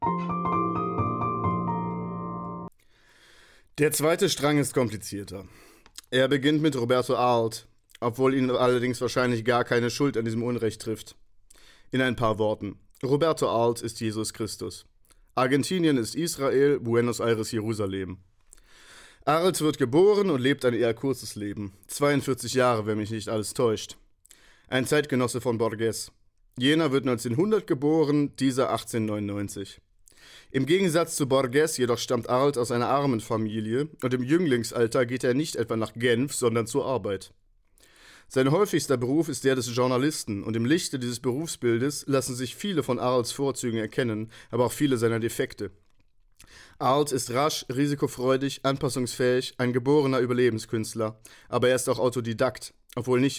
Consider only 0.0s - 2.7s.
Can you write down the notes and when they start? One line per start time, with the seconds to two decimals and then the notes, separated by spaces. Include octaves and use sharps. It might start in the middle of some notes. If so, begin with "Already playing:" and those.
0.02 A#5
0.06 F3 C6
0.29 D6
0.45 C6
0.52 A2 D6
0.75 D#6
0.98 A#1 D6
1.21 D6
1.44 A#1 C6
1.67 A#5